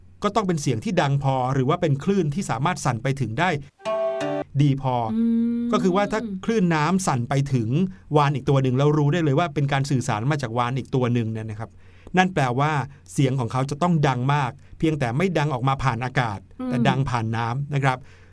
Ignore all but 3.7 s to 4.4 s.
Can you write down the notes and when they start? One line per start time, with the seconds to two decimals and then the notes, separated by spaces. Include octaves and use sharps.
3.85 A3 G4
4.21 D3